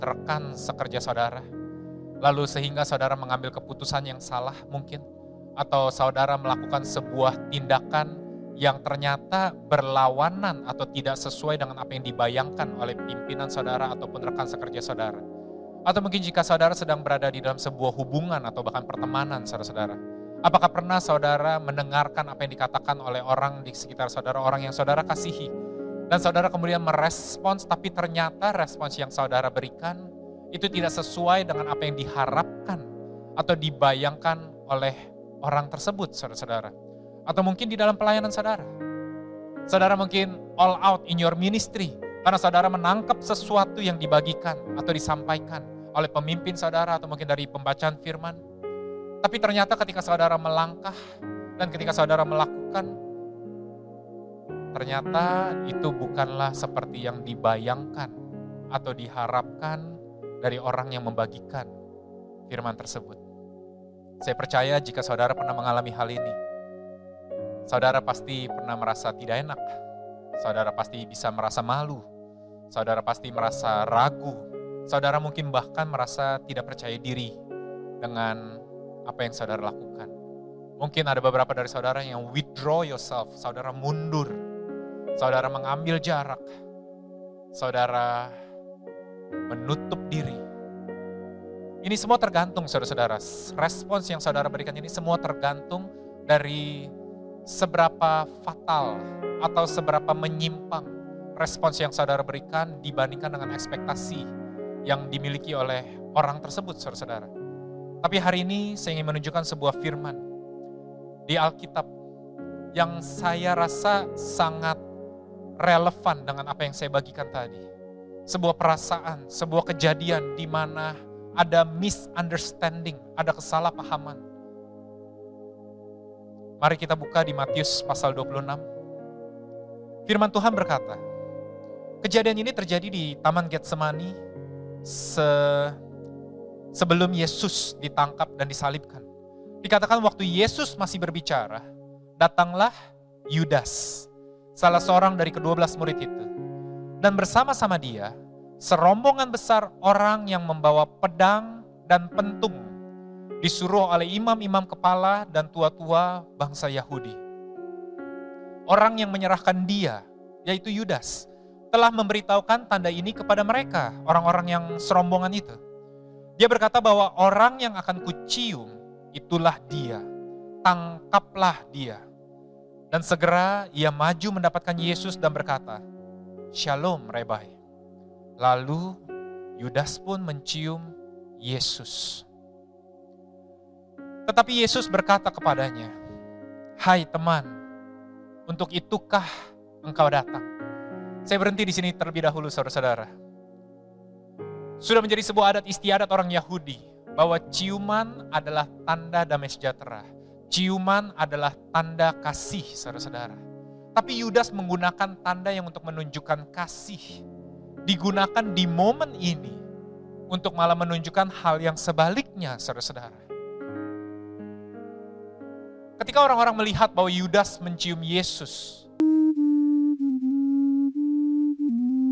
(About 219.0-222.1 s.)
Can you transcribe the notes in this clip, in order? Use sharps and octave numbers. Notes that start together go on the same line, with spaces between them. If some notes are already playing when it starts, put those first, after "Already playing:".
Already playing: D#4
D4
C#4
C4
C4
C#4
D4
D4
A#3
B3
C4